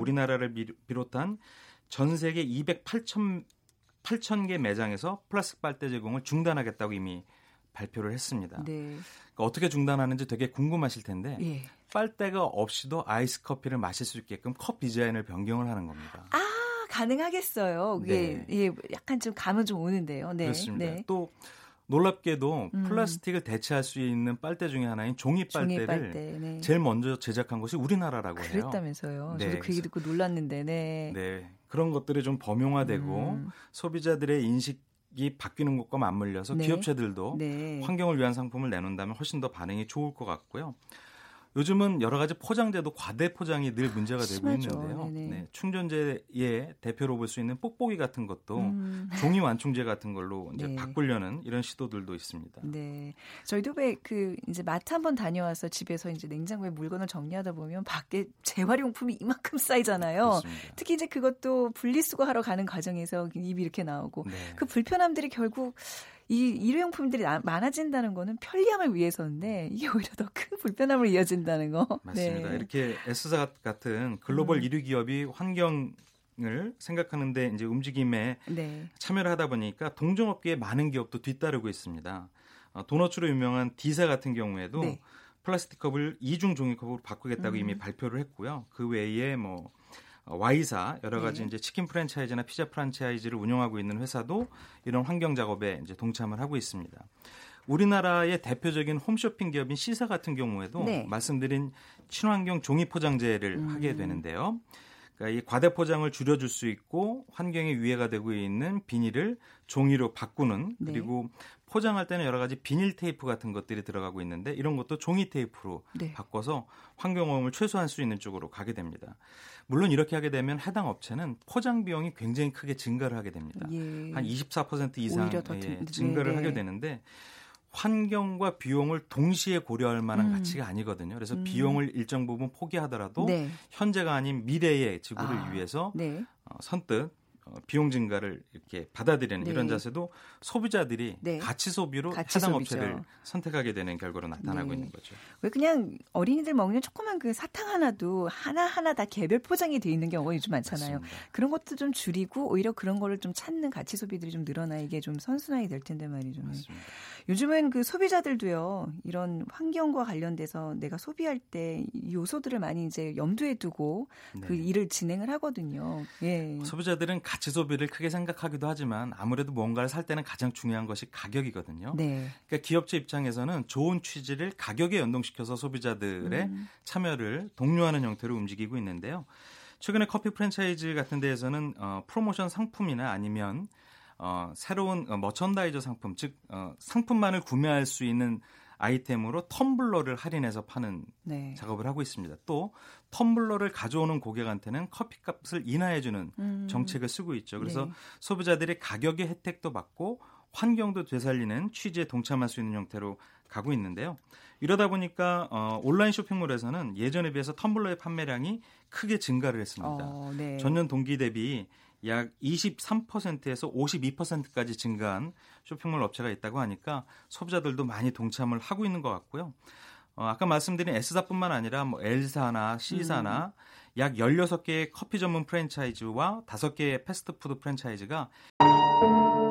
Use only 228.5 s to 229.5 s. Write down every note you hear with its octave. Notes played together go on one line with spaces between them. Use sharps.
D3 A#5
A3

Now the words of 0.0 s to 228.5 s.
우리나라를 비롯한 전 세계 2만 8천 개 매장에서 플라스틱 빨대 제공을 중단하겠다고 이미 발표를 했습니다. 네. 그러니까 어떻게 중단하는지 되게 궁금하실 텐데 예. 빨대가 없이도 아이스 커피를 마실 수 있게끔 컵 디자인을 변경을 하는 겁니다. 아 가능하겠어요. 그게 네. 예, 약간 좀 감은 좀 오는데요. 네. 그렇습니다. 네. 또 놀랍게도 음. 플라스틱을 대체할 수 있는 빨대 중에 하나인 종이 빨대를 종이 빨대, 네. 제일 먼저 제작한 것이 우리나라라고 해요. 그랬다면서요. 네. 저도 그 얘기 듣고 놀랐는데, 네. 네. 그런 것들이 좀 범용화되고 음. 소비자들의 인식 이 바뀌는 것과 맞물려서 네. 기업체들도 네. 환경을 위한 상품을 내놓는다면 훨씬 더 반응이 좋을 것 같고요. 요즘은 여러 가지 포장재도 과대 포장이 늘 문제가 되고 심하죠. 있는데요. 네, 충전재의 대표로 볼 수 있는 뽁뽁이 같은 것도 음. 종이 완충제 같은 걸로 이제 네. 바꾸려는 이런 시도들도 있습니다. 네. 저희도 왜 그 이제 마트 한번 다녀와서 집에서 이제 냉장고에 물건을 정리하다 보면 밖에 재활용품이 이만큼 쌓이잖아요. 그렇습니다. 특히 이제 그것도 분리수거하러 가는 과정에서 입이 이렇게 나오고 네. 그 불편함들이 결국 이 일회용품들이 많아진다는 거는 편리함을 위해서인데 이게 오히려 더 큰 불편함을 이어진다는 거. 맞습니다. 네. 이렇게 S사 같은 글로벌 음. 1위 기업이 환경 을 생각하는데 이제 움직임에 네. 참여를 하다 보니까 동종업계에 많은 기업도 뒤따르고 있습니다. 어, 도너츠로 유명한 D사 같은 경우에도 네. 플라스틱 컵을 이중 종이컵으로 바꾸겠다고 음. 이미 발표를 했고요. 그 외에 뭐 Y사 여러 가지 네. 이제 치킨 프랜차이즈나 피자 프랜차이즈를 운영하고 있는 회사도 이런 환경 작업에 이제 동참을 하고 있습니다. 우리나라의 대표적인 홈쇼핑 기업인 C사 같은 경우에도 네. 말씀드린 친환경 종이 포장재를 음. 하게 되는데요. 그러니까 이 과대 포장을 줄여줄 수 있고 환경에 위해가 되고 있는 비닐을 종이로 바꾸는 네. 그리고 포장할 때는 여러 가지 비닐 테이프 같은 것들이 들어가고 있는데 이런 것도 종이 테이프로 네. 바꿔서 환경오염을 최소화할 수 있는 쪽으로 가게 됩니다. 물론 이렇게 하게 되면 해당 업체는 포장 비용이 굉장히 크게 증가를 하게 됩니다. 예. 한24% 이상 예, 증가를 네. 하게 되는데 환경과 비용을 동시에 고려할 만한 음. 가치가 아니거든요. 그래서 음. 비용을 일정 부분 포기하더라도 네. 현재가 아닌 미래의 지구를 아, 위해서 네. 어, 선뜻 어, 비용 증가를 이렇게 받아들이는 네. 이런 자세도 소비자들이 네. 가치 소비로 가치 해당 소비죠. 업체를 선택하게 되는 결과로 나타나고 네. 있는 거죠. 왜 그냥 어린이들 먹는 조그만 그 사탕 하나도 하나 하나 다 개별 포장이 돼 있는 경우가 요즘 많잖아요. 맞습니다. 그런 것도 좀 줄이고 오히려 그런 거를 좀 찾는 가치 소비들이 좀 늘어나 이게 좀 선순환이 될 텐데 말이죠. 맞습니다. 요즘은 그 소비자들도요 이런 환경과 관련돼서 내가 소비할 때 요소들을 많이 이제 염두에 두고 그 네. 일을 진행을 하거든요. 예. 소비자들은 가치 소비를 크게 생각하기도 하지만 아무래도 뭔가를 살 때는 가장 중요한 것이 가격이거든요. 네. 그러니까 기업체 입장에서는 좋은 취지를 가격에 연동시켜서 소비자들의 음. 참여를 독려하는 형태로 움직이고 있는데요. 최근에 커피 프랜차이즈 같은 데에서는 어, 프로모션 상품이나 아니면 어, 새로운 어, 머천다이저 상품, 즉 어, 상품만을 구매할 수 있는 아이템으로 텀블러를 할인해서 파는 네. 작업을 하고 있습니다. 또 텀블러를 가져오는 고객한테는 커피값을 인하해주는 음. 정책을 쓰고 있죠. 그래서 네. 소비자들이 가격의 혜택도 받고 환경도 되살리는 취지에 동참할 수 있는 형태로 가고 있는데요. 이러다 보니까 어, 온라인 쇼핑몰에서는 예전에 비해서 텀블러의 판매량이 크게 증가를 했습니다. 어, 네. 전년 동기 대비 약 23%에서 52%까지 증가한 쇼핑몰 업체가 있다고 하니까 소비자들도 많이 동참을 하고 있는 것 같고요. 어, 아까 말씀드린 S사뿐만 아니라 뭐 L사나 C사나 음. 약 16개의 커피 전문 프랜차이즈와 5개의 패스트푸드 프랜차이즈가